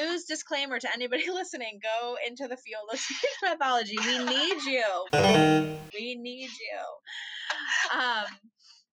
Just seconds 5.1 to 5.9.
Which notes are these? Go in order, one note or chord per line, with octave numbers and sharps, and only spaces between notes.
D3
G2
G3
A3
D#3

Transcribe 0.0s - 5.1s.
news disclaimer to anybody listening go into the field of speech pathology. We need you.